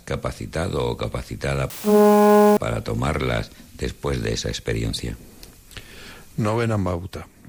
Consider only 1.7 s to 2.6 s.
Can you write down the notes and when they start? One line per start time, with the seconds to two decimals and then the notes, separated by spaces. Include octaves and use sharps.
1.86 G#3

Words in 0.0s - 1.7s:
capacitado o capacitada